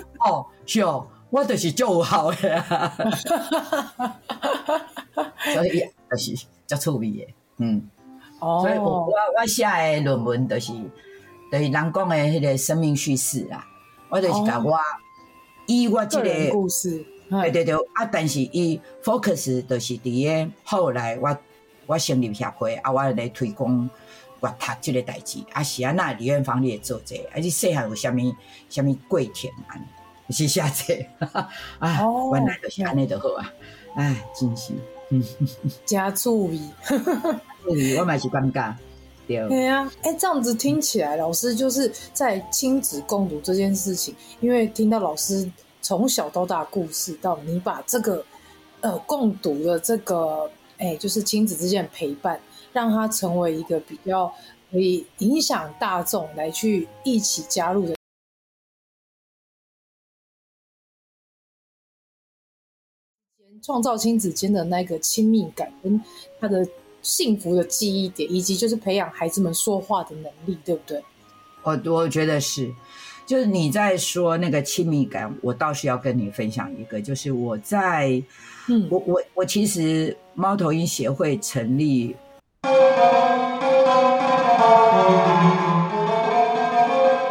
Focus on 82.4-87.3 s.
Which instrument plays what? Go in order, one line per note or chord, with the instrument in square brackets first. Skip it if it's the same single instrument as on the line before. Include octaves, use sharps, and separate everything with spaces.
[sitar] C4
B3
A#3
B3
C4
B3
C4
B3
B3
A#3
A3
A3
F#3
F3
E3
F3
E3
G#3
A3
B3
A#3
B3
A#3
C4
B3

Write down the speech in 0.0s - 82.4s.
哦，是哦，我就是就有效诶，所以就是足趣味诶，嗯。Oh. 所以我我我写诶论文就是，就是人讲诶迄个生命叙事啊，我就是讲我 以我这个，个故事，对对对啊，但是伊 focus 就是伫个后来我 我成立协会啊，我来推广阅读这个代志啊，是啊，那李远芳你也做这个，而且细汉有虾米虾米跪舔啊，是写这个，啊，oh. 原来就是安尼就好啊，哎，真是，嗯，加注意。我嘛是感觉，对，呀，哎，这样子听起来，老师就是在亲子共读这件事情，因为听到老师从小到大故事，到你把这个呃共读的这个，哎，就是亲子之间的陪伴，让它成为一个比较可以影响大众来去一起加入的，创造亲子间的那个亲密感跟他的。幸福的记忆点，以及就是培养孩子们说话的能力，对不对？我我觉得是，就是你在说那个亲密感，我倒是要跟你分享一个，就是我在，嗯，我我我其实猫头鹰协会成立